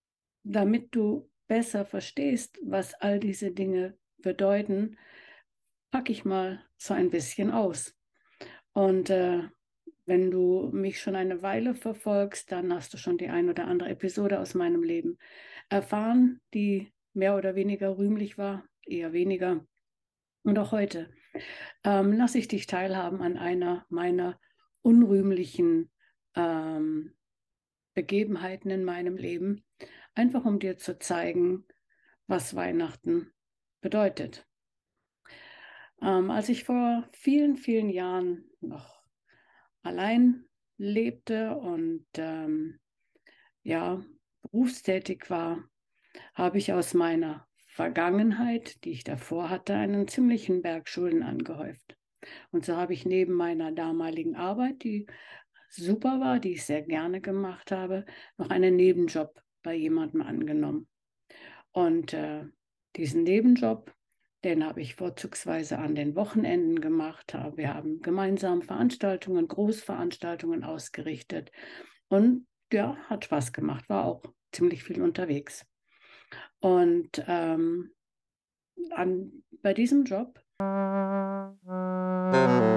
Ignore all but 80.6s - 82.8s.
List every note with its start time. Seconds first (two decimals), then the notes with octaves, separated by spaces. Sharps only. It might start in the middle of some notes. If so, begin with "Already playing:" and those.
Already playing: G3
81.65 F#3
82.33 C3
82.46 B2
82.60 A2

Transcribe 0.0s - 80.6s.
damit du besser verstehst, was all diese Dinge bedeuten, packe ich mal so ein bisschen aus. Und äh, wenn du mich schon eine Weile verfolgst, dann hast du schon die ein oder andere Episode aus meinem Leben erfahren, die mehr oder weniger rühmlich war, eher weniger. Und auch heute ähm, lasse ich dich teilhaben an einer meiner unrühmlichen ähm, Begebenheiten in meinem Leben, einfach um dir zu zeigen, was Weihnachten bedeutet. Ähm, als ich vor vielen, vielen Jahren noch allein lebte und ähm, ja, berufstätig war, habe ich aus meiner Vergangenheit, die ich davor hatte, einen ziemlichen Berg Schulden angehäuft. Und so habe ich neben meiner damaligen Arbeit, die super war, die ich sehr gerne gemacht habe, noch einen Nebenjob bei jemandem angenommen. Und äh, diesen Nebenjob, den habe ich vorzugsweise an den Wochenenden gemacht. Wir haben gemeinsam Veranstaltungen, Großveranstaltungen ausgerichtet. Und ja, hat Spaß gemacht, war auch ziemlich viel unterwegs. Und ähm, an, bei diesem Job